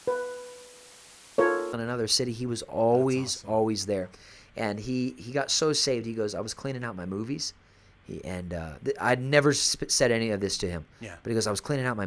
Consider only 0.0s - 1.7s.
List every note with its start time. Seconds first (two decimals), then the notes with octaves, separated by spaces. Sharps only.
0.07 B4
1.38 F4 A4 A#4 C#5